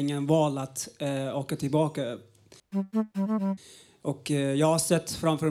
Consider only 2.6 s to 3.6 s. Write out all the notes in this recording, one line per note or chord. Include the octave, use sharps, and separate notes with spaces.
G3
A3
G3
A3
G3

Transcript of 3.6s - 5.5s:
Och eh, jag har sett framför